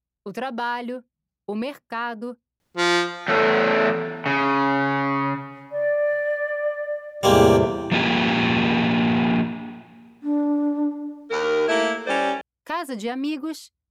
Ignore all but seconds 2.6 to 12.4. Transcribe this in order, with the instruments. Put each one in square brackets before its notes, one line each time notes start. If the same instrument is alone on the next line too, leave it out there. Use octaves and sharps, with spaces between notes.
[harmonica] F3
[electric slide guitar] E2 A3 A4 C#5
C#3
[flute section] D5
[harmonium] E2 A2 C3 [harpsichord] G3 G#3 A#3 [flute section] G5
[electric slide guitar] F3 A#3 F4 G4
[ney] D4
[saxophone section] D#2 A#4
A3 A#3 E4
G3 C#4 C5 D5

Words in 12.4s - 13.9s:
casa de amigos,